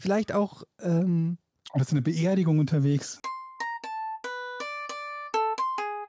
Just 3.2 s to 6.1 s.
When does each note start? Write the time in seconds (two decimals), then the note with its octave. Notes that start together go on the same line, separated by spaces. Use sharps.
3.24 C6
3.60 A#5
3.84 A5
4.24 B4
4.60 D5
4.89 D5
5.34 A4
5.58 C6
5.78 G#4